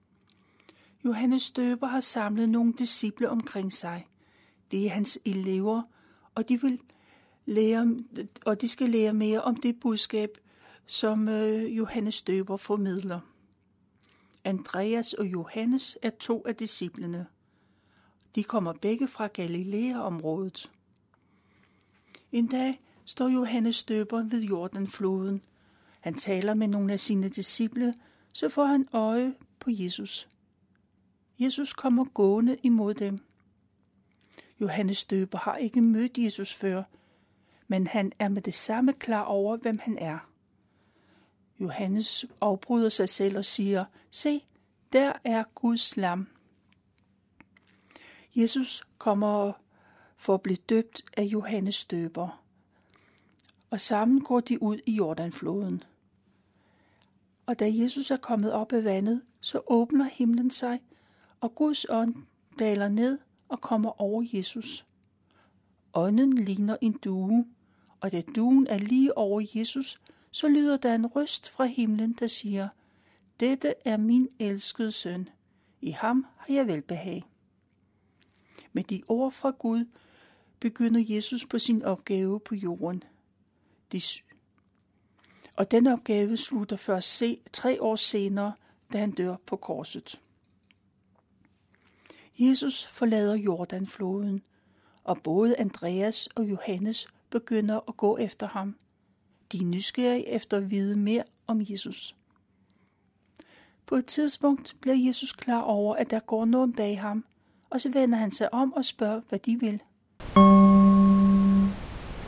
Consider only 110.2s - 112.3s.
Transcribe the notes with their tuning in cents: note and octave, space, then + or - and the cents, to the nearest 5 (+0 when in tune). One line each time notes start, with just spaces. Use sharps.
G3 +0 C#6 -30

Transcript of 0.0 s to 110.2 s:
Johannes Døber har samlet nogle disciple omkring sig. Det er hans elever, og de vil lære, og de skal lære mere om det budskab, som øh, Johannes Døber formidler. Andreas og Johannes er to af disciplene. De kommer begge fra Galilea-området. En dag står Johannes Døber ved Jordanfloden. Han taler med nogle af sine disciple, så får han øje på Jesus. Jesus kommer gående imod dem. Johannes Døber har ikke mødt Jesus før, men han er med det samme klar over, hvem han er. Johannes afbryder sig selv og siger, se, der er Guds lam. Jesus kommer for at blive døbt af Johannes døber. Og sammen går de ud i Jordanfloden. Og da Jesus er kommet op af vandet, så åbner himlen sig, og Guds ånd daler ned og kommer over Jesus. Ånden ligner en due, og da duen er lige over Jesus, så lyder der en røst fra himlen, der siger, Dette er min elskede søn. I ham har jeg velbehag. Med de ord fra Gud begynder Jesus på sin opgave på jorden. De og den opgave slutter først se, tre år senere, da han dør på korset. Jesus forlader Jordanfloden, og både Andreas og Johannes begynder at gå efter ham. De er nysgerrige efter at vide mere om Jesus. På et tidspunkt bliver Jesus klar over, at der går nogen bag ham, og så vender han sig om og spørger, hvad de vil.